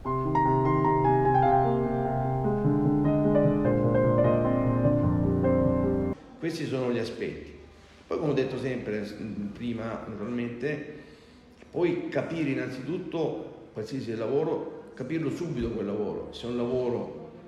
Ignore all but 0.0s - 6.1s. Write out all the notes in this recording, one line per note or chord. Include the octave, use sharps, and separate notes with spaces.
C3 C6
D#3
A#5
C3
D#3 C6
C3 A#5
C3 G#5
C3 G#5
G5
C3 F5
G5
A#3
C3
C3
C3
G#3
D3
D3
D3 D#5
G#3
D5
D3
A#2 C5
A#2
C5
A#2
D5
A#2 D#5
C4
A#2
D3 D5
F2
G3
C4 C5
D3
G3